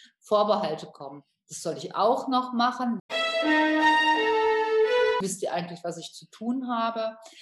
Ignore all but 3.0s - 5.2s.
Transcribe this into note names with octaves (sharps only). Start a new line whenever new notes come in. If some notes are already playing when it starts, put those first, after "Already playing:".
E5
D#4
A#5
A4
B4